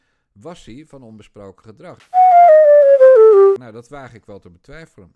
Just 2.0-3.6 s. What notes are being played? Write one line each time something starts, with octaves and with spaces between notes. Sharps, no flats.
F#5
F5
D#5
D5
C#5
C5
A4
G4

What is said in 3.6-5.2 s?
Nou, dat waag ik wel te betwijfelen.